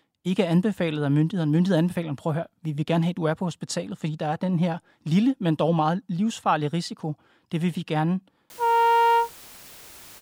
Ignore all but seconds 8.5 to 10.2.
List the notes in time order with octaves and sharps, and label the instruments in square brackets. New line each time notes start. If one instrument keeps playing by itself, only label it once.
[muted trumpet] A#4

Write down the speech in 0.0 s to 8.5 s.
ikke er anbefalet af myndighederne. Myndighederne anbefaler, prøv at høre, vi vil gerne have, at du er på hospitalet, fordi der er den her lille, men dog meget livsfarlige risiko. Det vil vi gerne